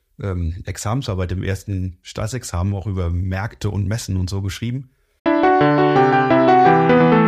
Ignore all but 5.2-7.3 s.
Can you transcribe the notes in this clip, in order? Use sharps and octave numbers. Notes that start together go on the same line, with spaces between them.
D4 E4 E5
F#4 F#5
D3
F#4 F#5
C3 G4 G5
G4 G5
C3 E4 E5
F#4 F#5
E3 G4 G5
B3 B4
E3
A3 A4